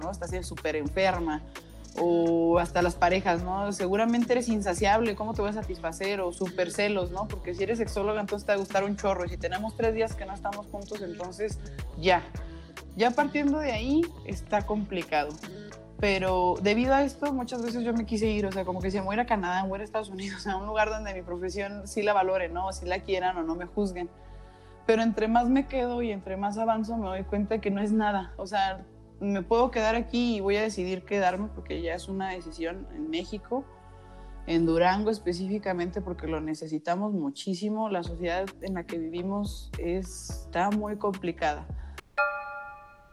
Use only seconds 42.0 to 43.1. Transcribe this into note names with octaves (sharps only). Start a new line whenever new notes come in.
D5 G#5 D6 F6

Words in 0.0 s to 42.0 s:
¿no? Estás súper enferma, o hasta las parejas, ¿no? Seguramente eres insaciable, ¿cómo te voy a satisfacer? O súper celos, ¿no? Porque si eres sexóloga, entonces te va a gustar un chorro, y si tenemos tres días que no estamos juntos, entonces ya. Ya partiendo de ahí, está complicado. Pero debido a esto, muchas veces yo me quise ir, o sea, como que si me voy a Canadá, o a Estados Unidos, a un lugar donde mi profesión sí la valore, ¿no? Si la quieran o no me juzguen. Pero entre más me quedo y entre más avanzo, me doy cuenta que no es nada. O sea, me puedo quedar aquí y voy a decidir quedarme porque ya es una decisión en México, en Durango específicamente, porque lo necesitamos muchísimo. La sociedad en la que vivimos está muy complicada